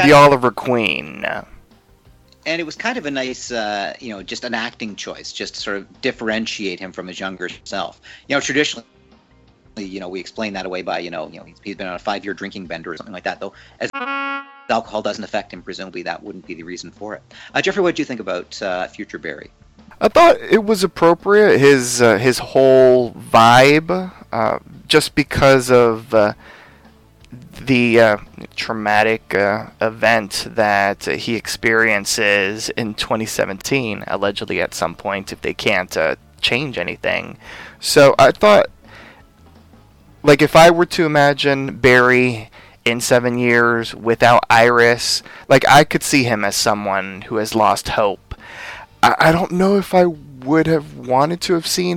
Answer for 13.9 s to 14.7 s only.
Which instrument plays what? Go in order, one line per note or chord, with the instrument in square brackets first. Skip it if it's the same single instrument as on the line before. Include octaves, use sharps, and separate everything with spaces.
[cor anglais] C#4
B3
C#4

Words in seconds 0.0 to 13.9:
the Oliver Queen. And it was kind of a nice, uh, you know, just an acting choice, just to sort of differentiate him from his younger self. You know, traditionally you know, we explain that away by, you know, you know, he's, he's been on a five-year drinking bender or something like that. Though, as